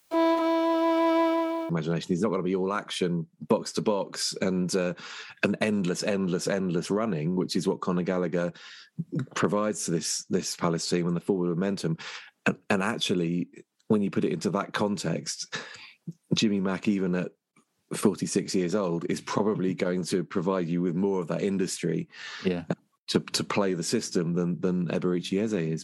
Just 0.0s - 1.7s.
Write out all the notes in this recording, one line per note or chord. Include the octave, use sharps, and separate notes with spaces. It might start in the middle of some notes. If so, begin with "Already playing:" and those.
E4
E4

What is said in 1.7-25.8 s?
imagination. He's not going to be all action, box to box, and uh, an endless, endless, endless running, which is what Conor Gallagher provides to this this Palace team and the forward momentum. And, and actually, when you put it into that context, Jimmy Mack, even at 46 years old, is probably going to provide you with more of that industry. Yeah to to play the system than than Eberechi Eze is.